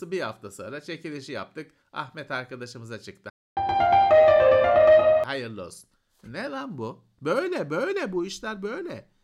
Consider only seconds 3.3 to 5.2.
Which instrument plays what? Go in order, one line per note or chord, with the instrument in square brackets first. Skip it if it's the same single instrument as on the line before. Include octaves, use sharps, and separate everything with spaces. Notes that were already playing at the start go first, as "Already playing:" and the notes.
[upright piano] G5
G5
F5
G5
D#5
D5
C5
D5
F5
D#5
D#5
D#5